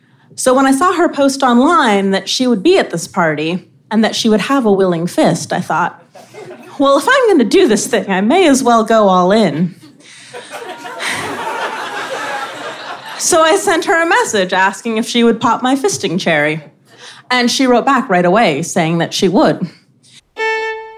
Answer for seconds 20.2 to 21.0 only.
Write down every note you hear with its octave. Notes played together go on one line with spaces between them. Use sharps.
A4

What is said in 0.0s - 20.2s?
So when I saw her post online that she would be at this party and that she would have a willing fist, I thought, well, if I'm going to do this thing, I may as well go all in. so I sent her a message asking if she would pop my fisting cherry. And she wrote back right away saying that she would.